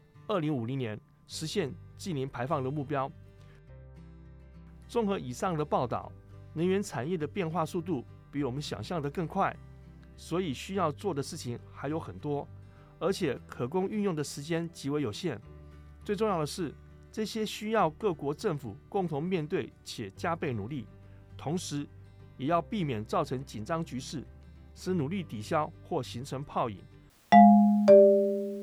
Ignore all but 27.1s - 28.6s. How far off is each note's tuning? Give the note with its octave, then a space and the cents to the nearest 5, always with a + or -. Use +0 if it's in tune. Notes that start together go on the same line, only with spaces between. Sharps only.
G#3 +0 F5 +5
G4 +25 D5 +10